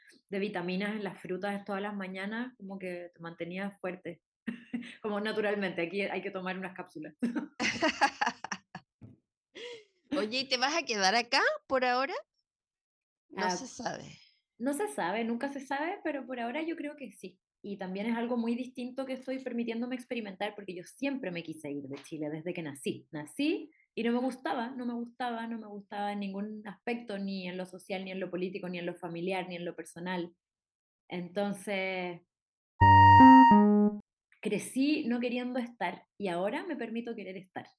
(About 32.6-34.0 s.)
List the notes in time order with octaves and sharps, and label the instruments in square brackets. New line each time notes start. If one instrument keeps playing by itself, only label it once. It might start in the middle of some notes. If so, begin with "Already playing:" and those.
[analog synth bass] G2 [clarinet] A#5
[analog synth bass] C4
G#3